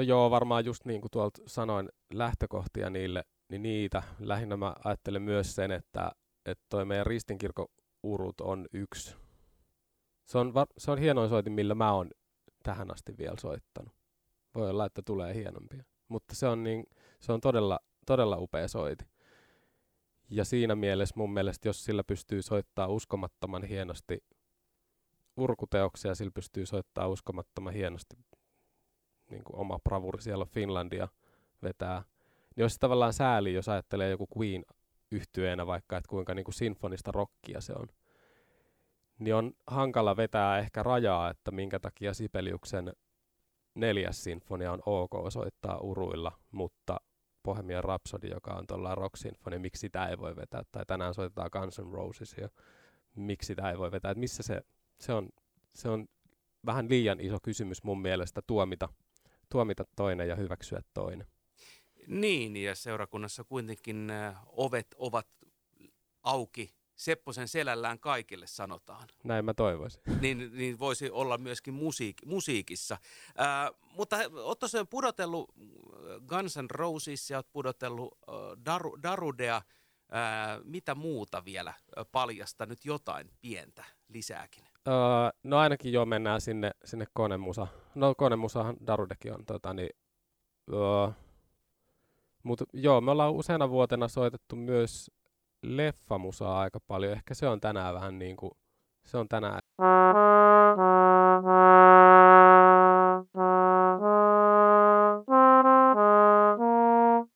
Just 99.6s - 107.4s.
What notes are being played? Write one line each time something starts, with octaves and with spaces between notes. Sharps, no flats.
F#3
G#3
F#3
F#3
F#3
G#3
C4
C4
G#3
A#3